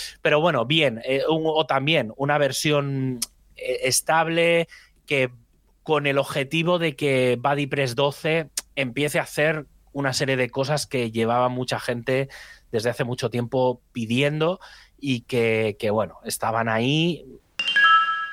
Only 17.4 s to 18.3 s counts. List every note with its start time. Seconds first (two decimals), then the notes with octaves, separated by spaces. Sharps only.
17.59 F7
17.68 G7
17.76 G#6
17.84 E6